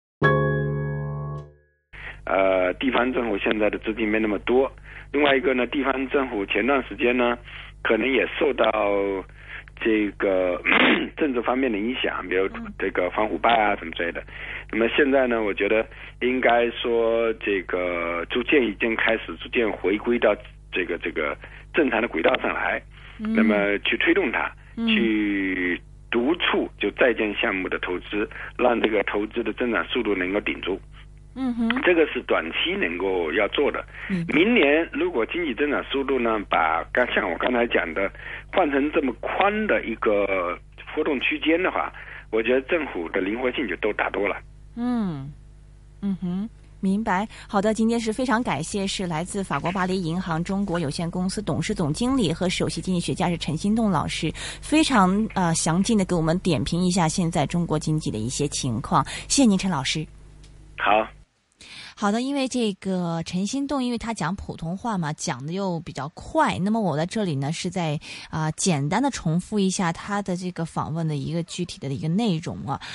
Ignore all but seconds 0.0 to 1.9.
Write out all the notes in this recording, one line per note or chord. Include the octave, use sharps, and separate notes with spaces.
D2 G#4 C5 C#6 G#6